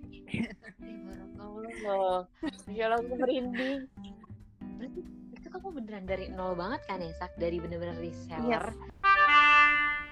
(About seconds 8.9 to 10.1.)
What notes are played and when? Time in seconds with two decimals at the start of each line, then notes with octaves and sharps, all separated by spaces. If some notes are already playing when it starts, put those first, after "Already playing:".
9.04 G4
9.16 D5
9.27 D4